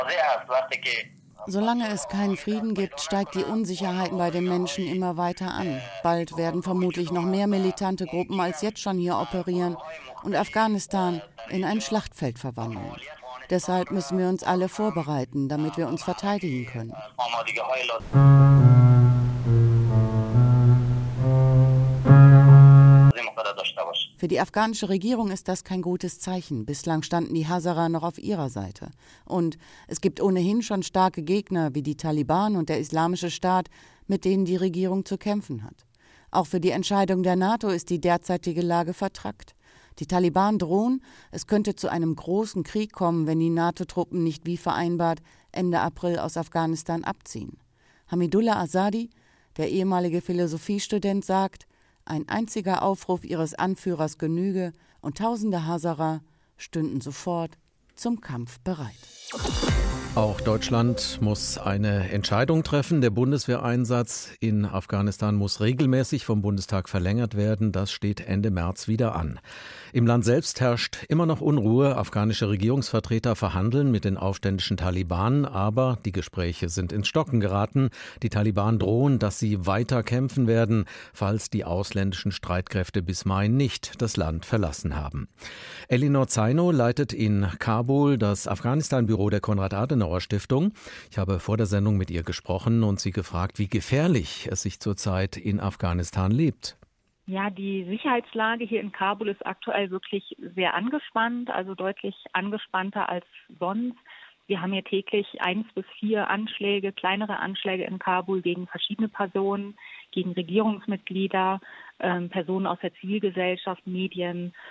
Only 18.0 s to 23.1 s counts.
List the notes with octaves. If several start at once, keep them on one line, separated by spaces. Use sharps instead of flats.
C#3
B2
A#2
A2
B2
C3
C#3
C#3